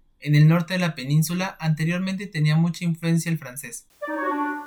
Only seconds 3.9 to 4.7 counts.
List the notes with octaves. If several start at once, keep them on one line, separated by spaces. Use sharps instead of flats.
D5
D#4
C#5
F#4
D4